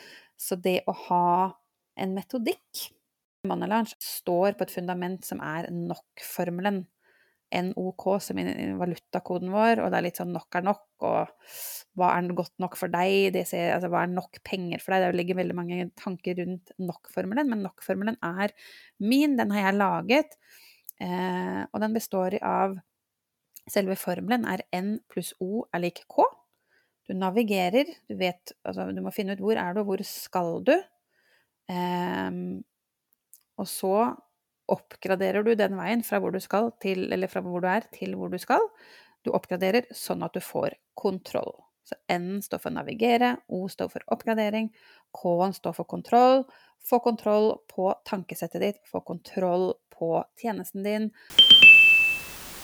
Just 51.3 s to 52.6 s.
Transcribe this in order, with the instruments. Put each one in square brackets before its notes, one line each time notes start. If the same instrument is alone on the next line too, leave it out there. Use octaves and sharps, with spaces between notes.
[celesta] G7
G7
E7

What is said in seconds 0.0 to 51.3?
Så det å ha en metodikk Money Launch står på et fundament som er NOK-formelen. NOK som er valutakoden vår, og det er litt sånn nok er nok, og hva er godt nok for deg, ser, altså hva er nok penger for deg, det ligger veldig mange tanker rundt NOK-formelen, men NOK-formelen er min, den har jeg laget, eh, og den består av Selve formelen er N pluss O er lik K. Du navigerer, du vet Altså, du må finne ut hvor er du, og hvor skal du. Eh, og så oppgraderer du den veien fra hvor du til, fra hvor du er, til hvor du skal. Du oppgraderer sånn at du får kontroll. Så N står for navigere, O står for oppgradering, K-en står for kontroll. Få kontroll på tankesettet ditt, få kontroll på tjenesten din,